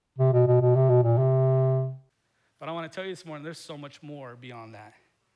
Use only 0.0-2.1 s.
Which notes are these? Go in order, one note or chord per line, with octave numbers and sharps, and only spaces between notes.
C3
B2
B2
B2
C3
B2
A#2
C3